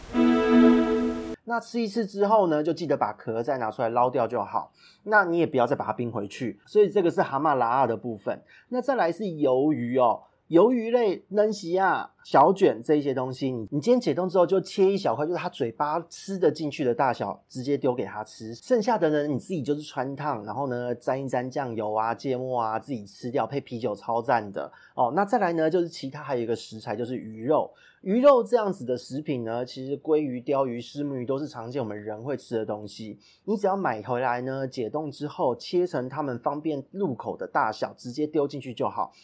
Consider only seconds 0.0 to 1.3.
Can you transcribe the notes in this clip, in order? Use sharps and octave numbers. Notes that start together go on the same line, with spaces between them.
B3 E4 A4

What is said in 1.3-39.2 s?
那吃一次之后呢，就记得把壳再拿出来捞掉就好。那你也不要再把它冰回去。所以这个是蛤蟆、拉啊的部分。那再来是鱿鱼哦。鱿鱼类、能食啊、小卷这些东西，你你今天解冻之后就切一小块，就是他嘴巴吃得进去的大小，直接丢给他吃。剩下的呢，你自己就是穿烫，然后呢沾一沾酱油啊、芥末啊，自己吃掉，配啤酒超赞的哦。那再来呢，就是其他还有一个食材，就是鱼肉。鱼肉这样子的食品呢，其实鲑鱼、鲷鱼、虱目鱼都是常见我们人会吃的东西。你只要买回来呢，解冻之后切成它们方便入口的大小，直接丢进去就好。